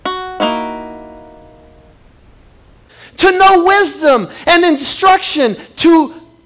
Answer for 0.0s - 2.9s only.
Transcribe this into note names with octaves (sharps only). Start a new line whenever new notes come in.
F#4
A#3 D#4 E4 F#4